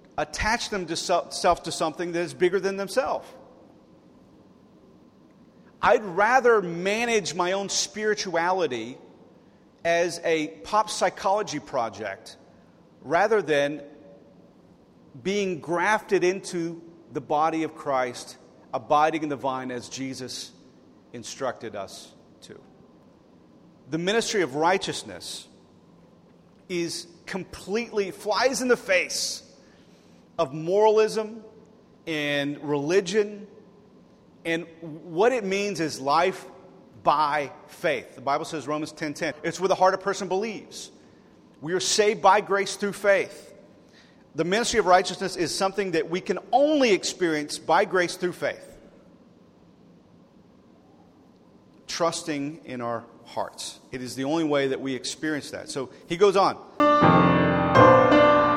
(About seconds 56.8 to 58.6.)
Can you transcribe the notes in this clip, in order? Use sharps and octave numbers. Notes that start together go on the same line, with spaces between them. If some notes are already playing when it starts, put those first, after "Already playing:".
Already playing: D4 D5
F1 F2 D#3
B1 B2 B3 D4 C5
D4 D5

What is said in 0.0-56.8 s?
attach themselves to something that is bigger than themselves. I'd rather manage my own spirituality as a pop psychology project rather than being grafted into the body of Christ, abiding in the vine as Jesus instructed us to. The ministry of righteousness is completely flies in the face of moralism and religion. And what it means is life by faith. The Bible says Romans 10:10. 10, 10, it's where the heart of a person believes. We are saved by grace through faith. The ministry of righteousness is something that we can only experience by grace through faith. Trusting in our hearts. It is the only way that we experience that. So he goes on.